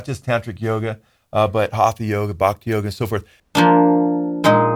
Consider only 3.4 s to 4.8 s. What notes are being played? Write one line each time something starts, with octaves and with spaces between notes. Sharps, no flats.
F3 A#3 D4
A#2 G#3 D#4 G#4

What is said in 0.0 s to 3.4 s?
just tantric yoga, uh, but hatha yoga, bhakti yoga, and so forth.